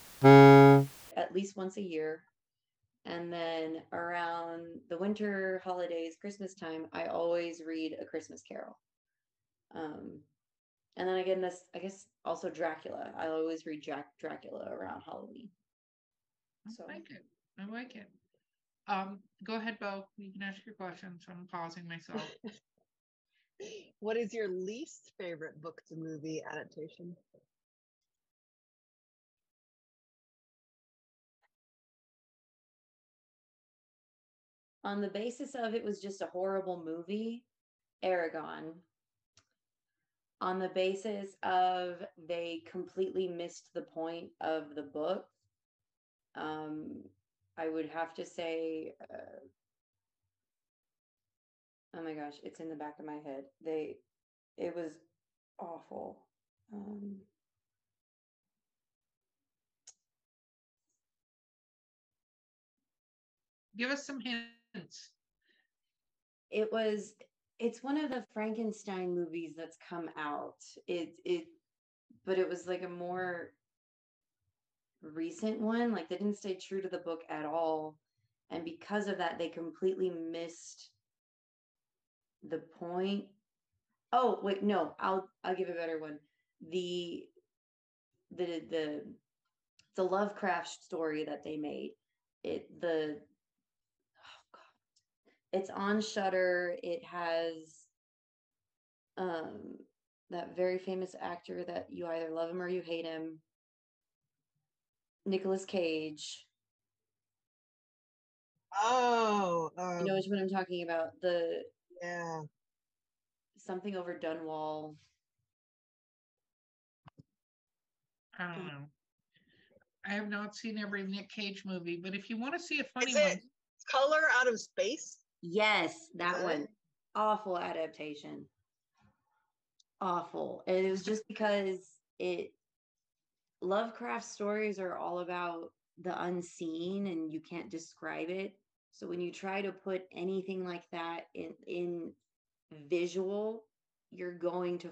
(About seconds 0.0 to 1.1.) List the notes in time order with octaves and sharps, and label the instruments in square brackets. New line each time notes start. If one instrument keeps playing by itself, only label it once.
[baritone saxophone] C#3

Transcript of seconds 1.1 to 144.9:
at least once a year. And then around the winter holidays, Christmas time, I always read A Christmas Carol. Um, and then again, this, I guess, also Dracula. I always read Jack Dracula around Halloween. So. I like it. I like it. Um, go ahead, Bo. You can ask your questions. I'm pausing myself. what is your least favorite book to movie adaptation? On the basis of it was just a horrible movie, Eragon. On the basis of they completely missed the point of the book, um, I would have to say, uh, oh my gosh, it's in the back of my head. They, it was awful. Um, Give us some hints. It was, it's one of the Frankenstein movies that's come out. It, it, but it was like a more recent one. Like they didn't stay true to the book at all. And because of that, they completely missed the point. Oh, wait, no, I'll I'll give a better one. The the the the Lovecraft story that they made. It the oh god. It's on shutter It has um that very famous actor that you either love him or you hate him Nicolas Cage. Oh, um, you know which one I'm talking about? The yeah, something over Dunwall. I don't know. I have not seen every Nick Cage movie, but if you want to see a funny one, Color Out of Space. Yes, that one. Awful adaptation. Awful. And it was just because it Lovecraft stories are all about the unseen and you can't describe it. So when you try to put anything like that in in visual, you're going to